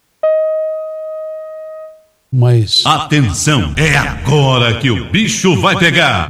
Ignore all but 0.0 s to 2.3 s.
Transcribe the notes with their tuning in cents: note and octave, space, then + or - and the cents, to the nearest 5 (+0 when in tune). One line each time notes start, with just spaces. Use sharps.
D#5 +15